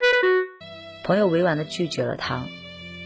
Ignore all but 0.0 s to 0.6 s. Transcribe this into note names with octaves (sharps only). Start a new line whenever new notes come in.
B4
B4
F#4